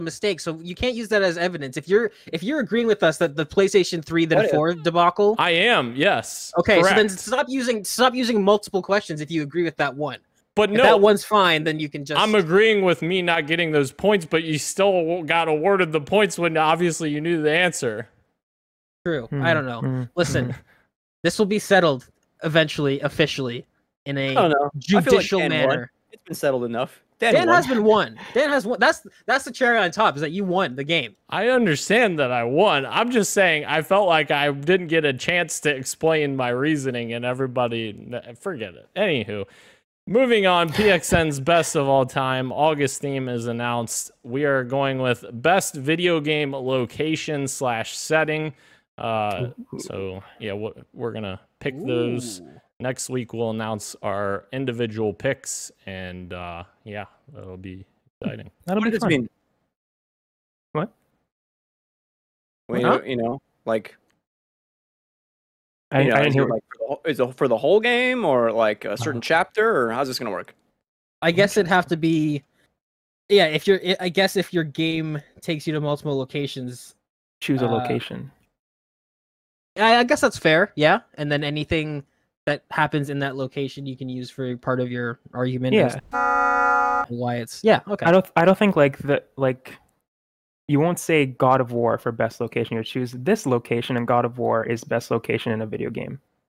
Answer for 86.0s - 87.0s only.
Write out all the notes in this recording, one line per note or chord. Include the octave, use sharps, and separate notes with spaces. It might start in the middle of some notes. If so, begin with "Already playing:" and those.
B3 C#4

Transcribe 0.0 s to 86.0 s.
mistake. So you can't use that as evidence. If you're if you're agreeing with us that the PlayStation 3 then What 4 debacle. I am, yes. Okay, so then stop using stop using multiple questions if you agree with that one. But If no, that one's fine, then you can just I'm agreeing with me not getting those points, but you still got awarded the points when obviously you knew the answer. true. Hmm, I don't know. hmm, Listen, this will be settled eventually, officially, in a don't know. I feel like judicial won. manner. It's been settled enough. Dan, Dan has been won. Dan has won. That's that's the cherry on top. Is that you won the game? I understand that I won. I'm just saying I felt like I didn't get a chance to explain my reasoning, and everybody forget it. Anywho, moving on. PXN's best of all time August theme is announced. We are going with best video game location slash setting. Uh, so yeah, we're, we're gonna pick those Ooh. next week. We'll announce our individual picks, and uh, yeah, that'll be exciting. That'll What be fun. mean? What? Well, you, know, you know, like, I, you know, I is didn't it hear. like for the, whole- is it for the whole game or like a certain Uh. chapter or how's this gonna work? I guess it'd have to be. Yeah, if your I guess if your game takes you to multiple locations, choose a uh, location. I, I guess that's fair. Yeah, and then anything that happens in that location, you can use for part of your argument as Yeah.